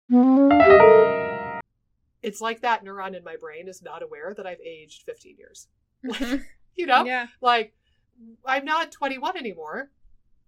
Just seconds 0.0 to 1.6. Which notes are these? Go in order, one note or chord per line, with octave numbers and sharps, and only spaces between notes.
B3
C4
C#4
D4 F5
E5
G4 D#5
A4 A#4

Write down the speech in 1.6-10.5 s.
it's like that neuron in my brain is not aware that I've aged 15 years. Mhm. You know? Yeah. like i'm not 21 anymore